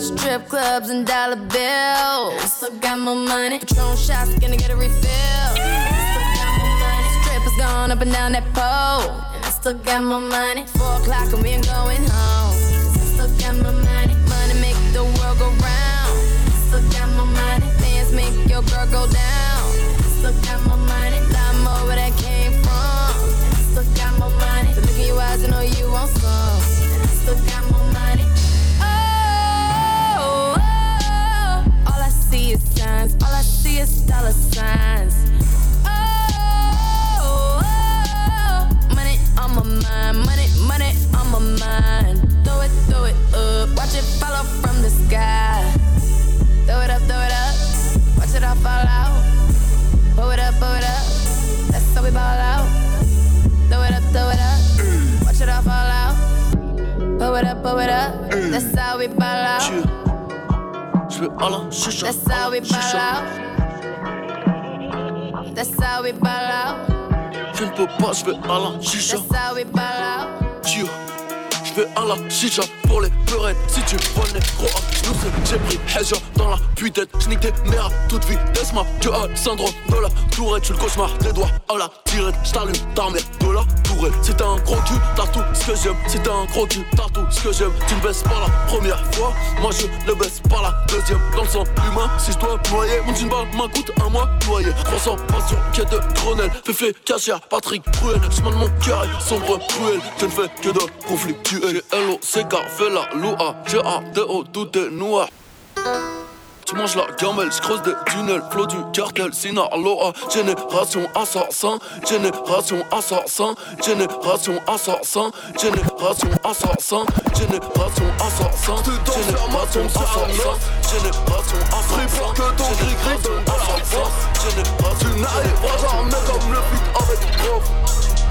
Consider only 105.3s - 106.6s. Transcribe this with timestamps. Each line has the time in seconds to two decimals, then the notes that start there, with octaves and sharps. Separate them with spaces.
105.77 G4
105.85 B3
105.94 E4